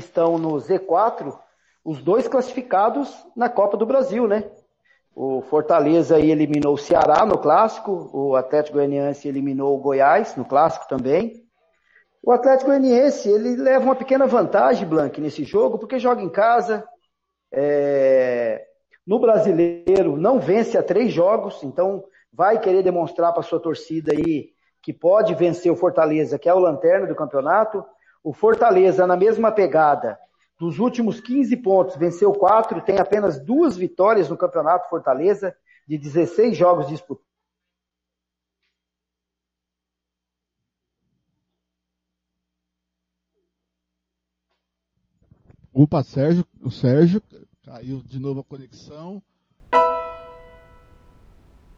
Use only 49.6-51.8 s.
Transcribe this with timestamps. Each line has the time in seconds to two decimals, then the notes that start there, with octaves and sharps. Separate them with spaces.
49.73 B4 E5 B5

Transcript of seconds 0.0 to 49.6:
estão no Z4, os dois classificados na Copa do Brasil, né? O Fortaleza aí eliminou o Ceará no clássico, o Atlético Goianiense eliminou o Goiás no clássico também. O Atlético Goianiense, ele leva uma pequena vantagem, Blank, nesse jogo, porque joga em casa, é, no brasileiro não vence há três jogos, então vai querer demonstrar para sua torcida aí que pode vencer o Fortaleza, que é o lanterna do campeonato. O Fortaleza, na mesma pegada, dos últimos 15 pontos, venceu quatro, tem apenas duas vitórias no campeonato Fortaleza, de 16 jogos disputados. Opa, Sérgio, o Sérgio, caiu de novo a conexão.